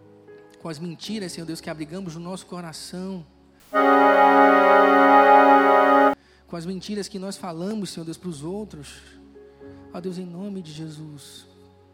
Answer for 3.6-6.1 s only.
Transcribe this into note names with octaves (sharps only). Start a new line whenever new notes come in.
G3 C#4 G#4 D#5 F#5